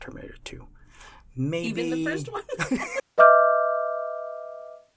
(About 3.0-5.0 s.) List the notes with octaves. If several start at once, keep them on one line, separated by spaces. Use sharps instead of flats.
B4 D#5 E5 D6 F6 G6